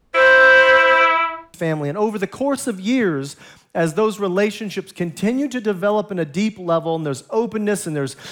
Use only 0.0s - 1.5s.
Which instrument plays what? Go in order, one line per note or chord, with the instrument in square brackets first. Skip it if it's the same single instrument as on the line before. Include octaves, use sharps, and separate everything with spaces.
[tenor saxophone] E4 [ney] C5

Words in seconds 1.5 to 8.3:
family? And over the course of years, as those relationships continue to develop in a deep level, and there's openness and there's,